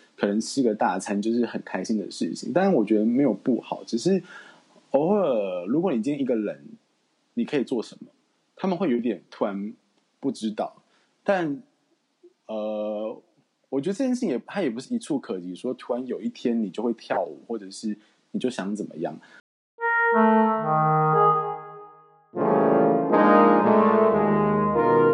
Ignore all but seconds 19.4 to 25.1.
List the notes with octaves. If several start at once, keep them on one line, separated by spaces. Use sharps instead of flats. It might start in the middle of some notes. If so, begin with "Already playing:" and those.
A#4
A3
D#3
G#4
A#2 C#3 E3 F3 G3 A3
F3 G#3 A#3 D4 D#4 A#4
A#2 G#3 A3
D#2 G#3
C#2 B2 D#3 F4 A#4